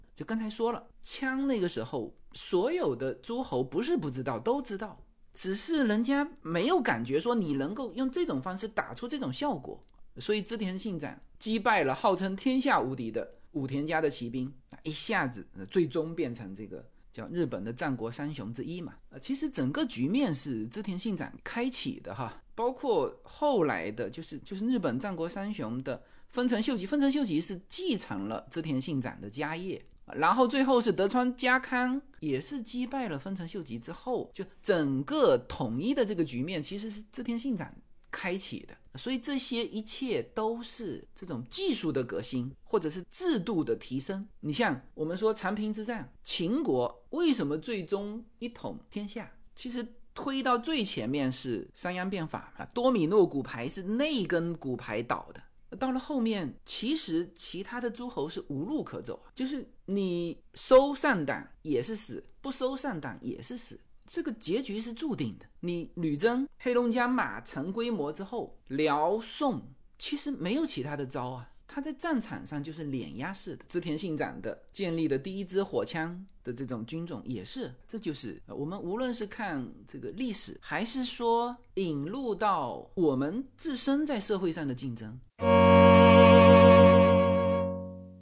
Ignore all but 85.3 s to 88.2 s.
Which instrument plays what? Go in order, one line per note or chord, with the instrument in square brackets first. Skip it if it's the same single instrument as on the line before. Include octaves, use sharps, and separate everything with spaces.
[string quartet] F#2 A#3 C#5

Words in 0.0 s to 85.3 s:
就刚才说了，枪那个时候所有的诸侯不是不知道，都知道。只是人家没有感觉说你能够用这种方式打出这种效果，所以织田信长击败了号称天下无敌的武田家的骑兵，一下子最终变成这个叫日本的战国三雄之一嘛。呃，其实整个局面是织田信长开启的哈，包括后来的就是就是日本战国三雄的丰臣秀吉，丰臣秀吉是继承了织田信长的家业。然后最后是德川家康也是击败了丰臣秀吉之后，就整个统一的这个局面其实是织田信长开启的。所以这些一切都是这种技术的革新，或者是制度的提升。你像我们说长平之战，秦国为什么最终一统天下？其实推到最前面是商鞅变法嘛，多米诺骨牌是那根骨牌倒的。到了后面，其实其他的诸侯是无路可走啊，就是你收上党也是死，不收上党也是死，这个结局是注定的。你吕征黑龙江马成规模之后，辽宋其实没有其他的招啊，他在战场上就是碾压式的。织田信长的建立的第一支火枪的这种军种也是，这就是我们无论是看这个历史，还是说引入到我们自身在社会上的竞争。